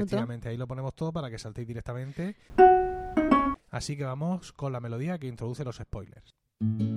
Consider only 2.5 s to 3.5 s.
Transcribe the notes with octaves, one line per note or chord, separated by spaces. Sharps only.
F#4
D#4
C#4